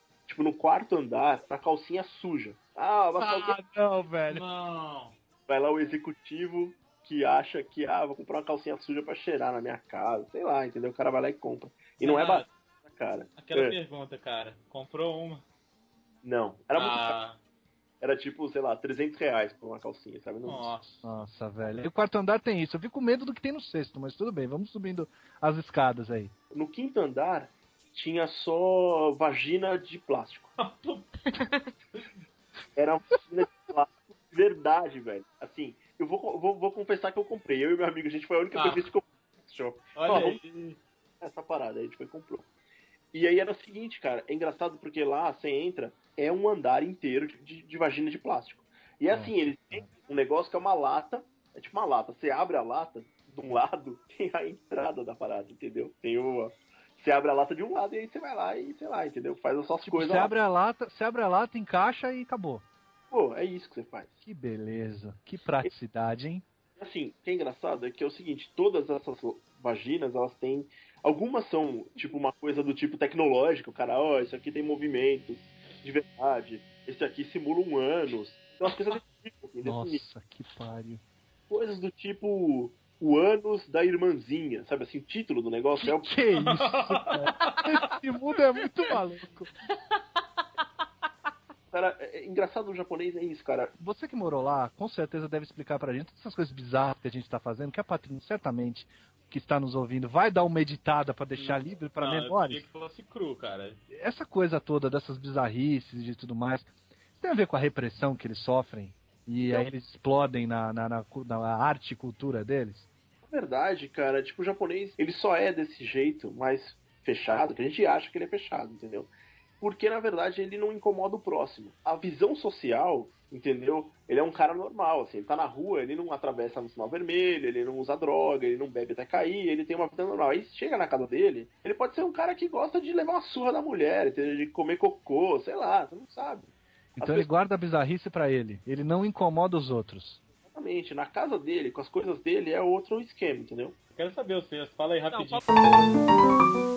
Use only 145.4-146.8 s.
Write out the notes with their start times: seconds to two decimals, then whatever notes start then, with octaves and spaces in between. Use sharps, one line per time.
145.48 A3 A#5
145.56 A5
145.64 A#2 G#5
145.73 A5
145.79 A3
145.94 D4
146.08 G3 A#5
146.18 B5
146.23 C4
146.29 C#6
146.40 F#3 D6
146.54 B3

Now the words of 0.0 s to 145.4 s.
tipo, no quarto andar, pra calcinha suja. Ah, calcinha... Ah, não, velho. não. Vai lá o executivo que acha que, ah, vou comprar uma calcinha suja pra cheirar na minha casa. Sei lá, entendeu? O cara vai lá e compra. E não é Ah, barato, cara. Aquela É. pergunta, cara. Comprou uma. Não. Era muito caro. ah, Era tipo, sei lá, 300 reais por uma calcinha, sabe? Não... nossa. Nossa, velho. E o quarto andar tem isso. Eu fico com medo do que tem no sexto, mas tudo bem. Vamos subindo as escadas aí. No quinto andar, tinha só vagina de plástico. Era uma vagina de plástico de verdade, velho. Assim, eu vou, vou, vou confessar que eu comprei. Eu e meu amigo, a gente foi a única Ah. vez que comprou no shop. Olha Ó, aí. Essa parada, aí a gente foi e comprou. E aí era o seguinte, cara, é engraçado porque lá você entra, é um andar inteiro de, de, de vagina de plástico. E é assim, eles têm um negócio que é uma lata, é tipo uma lata. Você abre a lata, de um lado, tem a entrada da parada, entendeu? Tem o. Você abre a lata de um lado e aí você vai lá e, sei lá, entendeu? Faz as suas Tipo, coisas você lá. abre a lata, você abre a lata, encaixa e acabou. Pô, é isso que você faz. Que beleza. Que praticidade, hein? Assim, o que é engraçado é que é o seguinte, todas essas vaginas, elas têm. Algumas são, tipo, uma coisa do tipo tecnológico, o cara, ó, isso aqui tem movimentos de verdade, esse aqui simula um ânus. Então as coisas desse tipo, assim. Nossa, que pariu. coisas do tipo o ânus da irmãzinha, sabe assim, o título do negócio é o Que isso, cara? Esse mundo é muito maluco. cara, é, é engraçado no japonês é isso, cara. Você que morou lá, com certeza deve explicar pra gente todas essas coisas bizarras que a gente tá fazendo, que a Patrícia certamente que está nos ouvindo vai dar uma editada pra deixar livre pra Não, Eu menores. queria que fosse cru, cara. Essa coisa toda dessas bizarrices e tudo mais, tem a ver com a repressão que eles sofrem e Não. aí eles explodem na, na, na, na arte e cultura deles? Na verdade, cara, tipo, o japonês, ele só é desse jeito, mais fechado, que a gente acha que ele é fechado, entendeu? Porque, na verdade, ele não incomoda o próximo. A visão social, entendeu? Ele é um cara normal, assim, ele tá na rua, ele não atravessa no sinal vermelho, ele não usa droga, ele não bebe até cair, ele tem uma vida normal. Aí chega na casa dele, ele pode ser um cara que gosta de levar uma surra da mulher, entendeu? De comer cocô, sei lá, você não sabe. Então As ele pessoas- guarda a bizarrice pra ele. Ele não incomoda os outros. Exatamente. Na casa dele, com as coisas dele, é outro esquema, entendeu? Quero saber o sexto. Fala aí rapidinho.